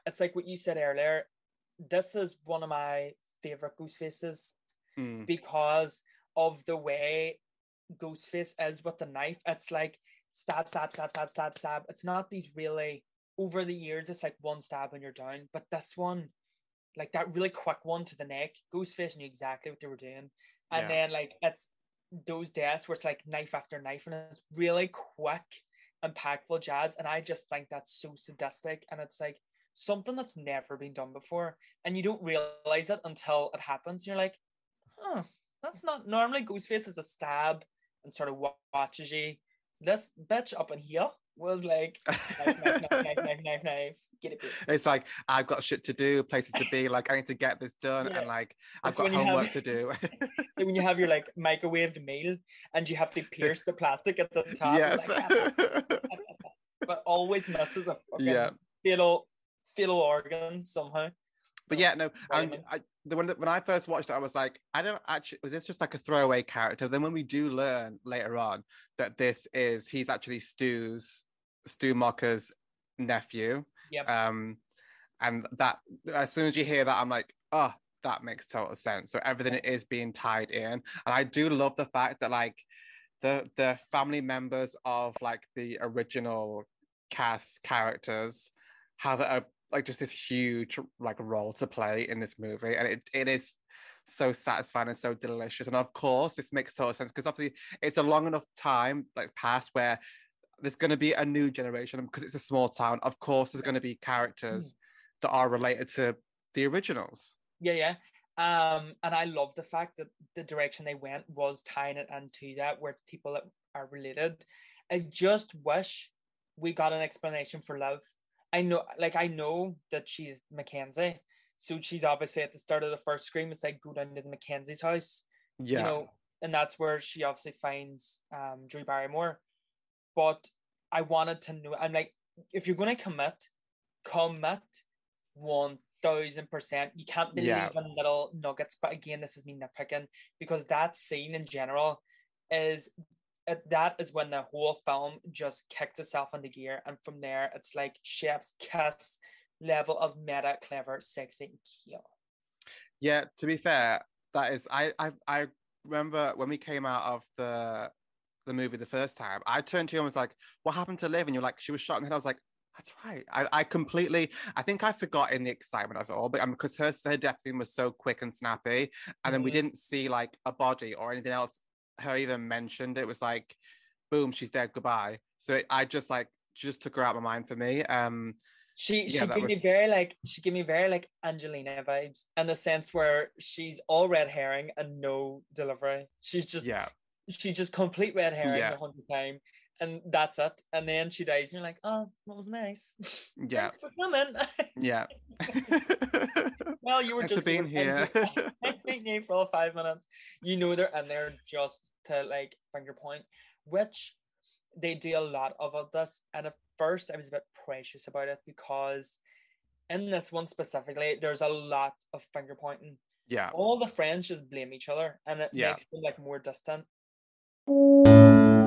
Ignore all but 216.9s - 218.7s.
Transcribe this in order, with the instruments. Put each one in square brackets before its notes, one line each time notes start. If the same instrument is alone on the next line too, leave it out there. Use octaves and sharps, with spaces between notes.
[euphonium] C#4
[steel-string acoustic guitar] A2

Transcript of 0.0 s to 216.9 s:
it's like what you said earlier. This is one of my favorite Ghostfaces mm, because of the way Ghostface is with the knife. It's like stab, stab, stab, stab, stab, stab. It's not these really over the years. It's like one stab and you're down. But this one, like that really quick one to the neck, Ghostface knew exactly what they were doing. And Yeah. then like it's those deaths where it's like knife after knife, and it's really quick, impactful jabs. And I just think that's so sadistic, and it's like something that's never been done before, and you don't realize it until it happens. You're like, huh, that's not normally Ghostface is a stab and sort of wa- watches you. This bitch up in here was like knife, knife, knife, knife, knife. Get it, it's like I've got shit to do, places to be. Like I need to get this done, Yeah. and like I've It's got you have- homework to do. When you have your like microwaved meal and you have to pierce the plastic at the top. yes. like, but always messes up. fucking yeah. fatal fatal organ somehow. But yeah, no. And I, the when when I first watched it, I was like, I don't actually. Was this just like a throwaway character? Then when we do learn later on that this is he's actually Stu's Stu Macher's nephew. Yep. Um, and that as soon as you hear that, I'm like, oh, that makes total sense. So everything is being tied in, and I do love the fact that like the the family members of like the original cast characters have a like just this huge like role to play in this movie, and it it is so satisfying and so delicious. And of course, this makes total sense because obviously it's a long enough time like past where there's going to be a new generation because it's a small town. Of course, there's going to be characters that are related to the originals. Yeah, yeah. Um, and I love the fact that the direction they went was tying it into that where people that are related. I just wish we got an explanation for love. I know, like, I know that she's Mackenzie, so she's obviously at the start of the first scream. It's like go down to the Mackenzie's house, Yeah. you know, and that's where she obviously finds um Drew Barrymore. But I wanted to know. I'm like, if you're going to commit, commit one thousand percent. You can't be Yeah. leaving little nuggets. But again, this is me nitpicking because that scene in general is that is when the whole film just kicked itself into gear, and from there, it's like chef's kiss level of meta, clever, sexy, and cute. Yeah, to be fair, that is I I I remember when we came out of the the movie the first time, I turned to you and was like, What happened to Liv? And you're like, she was shot in the head. I was like, that's right. I, I completely I think I forgot in the excitement of it all, but um, because her her death scene was so quick and snappy, and then we Mhm. didn't see like a body or anything else her even mentioned. It was like, boom, she's dead, goodbye. So it, I just like she just took her out of my mind for me. Um She Yeah, she gave me very like she gave me very like Angelina vibes in the sense where she's all red herring and no delivery. She's just yeah. she's just complete red herring Yeah. the whole time, and that's it. And then she dies, and you're like, oh, that was nice. Yeah. Thanks for coming. Yeah. well, you were Thanks just being here. you for all five minutes. You know they're in there just to like finger point, which they do a lot of of this. And at first, I was a bit precious about it because in this one specifically, there's a lot of finger pointing. Yeah. All the friends just blame each other, and it Yeah. makes them like more distant.